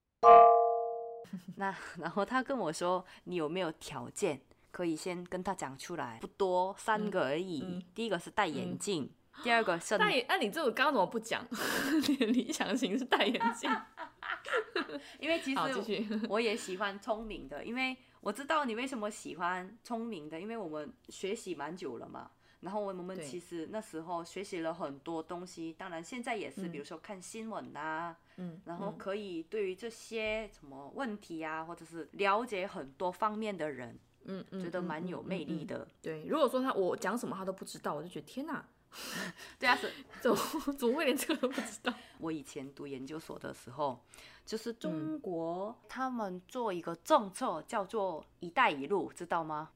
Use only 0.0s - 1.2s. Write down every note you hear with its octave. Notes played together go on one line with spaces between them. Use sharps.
A#4 E5 F5 G#5 C6 D6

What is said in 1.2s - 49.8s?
那然后他跟我说，你有没有条件可以先跟他讲出来？不多，三个而已。第一个是戴眼镜，第二个是那你那你这个刚刚怎么不讲？你的理想型是戴眼镜。因为其实。我也喜欢聪明的，因为我知道你为什么喜欢聪明的，因为我们学习蛮久了嘛。然后我们其实那时候学习了很多东西，当然现在也是，比如说看新闻啊，嗯，然后可以对于这些什么问题啊，或者是了解很多方面的人，嗯嗯，觉得蛮有魅力嗯。嗯嗯的。对，如果说他我讲什么他都不知道，我就觉得天哪，对啊，是怎么怎么会连这个都不知道？我以前读研究所的时候，就是中国、他们做一个政策叫做“一带一路”，知道吗？